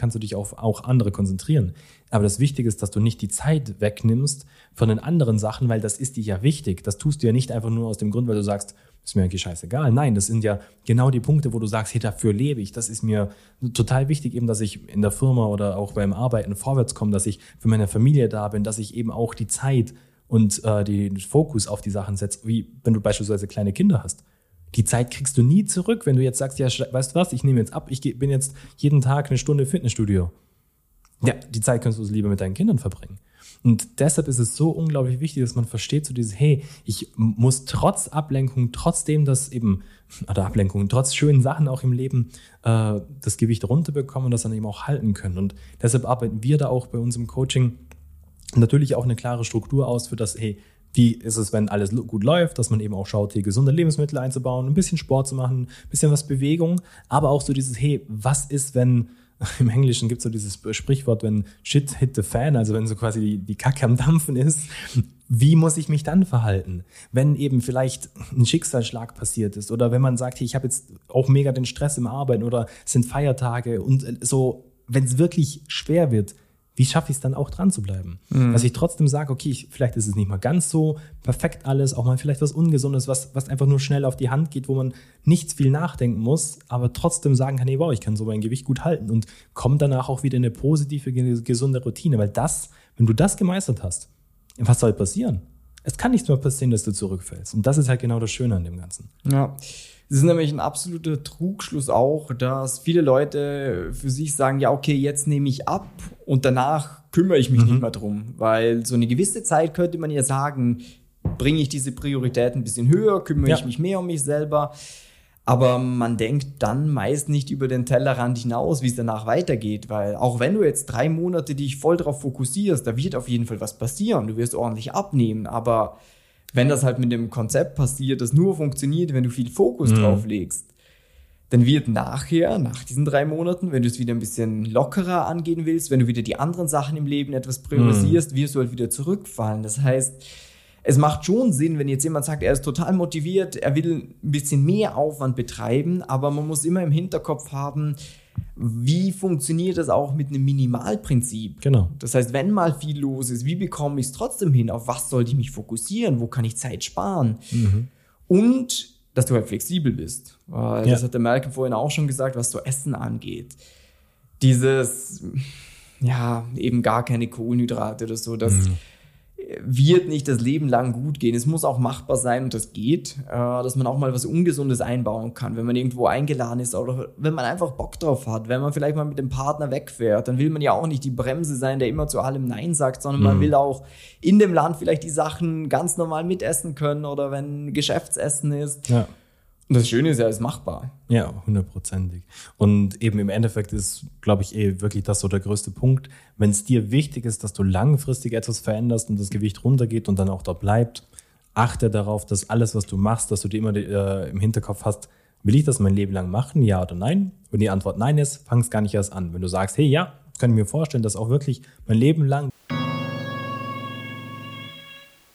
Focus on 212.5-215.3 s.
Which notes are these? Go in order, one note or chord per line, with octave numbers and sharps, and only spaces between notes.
A2 C3 D#3 B3 C#5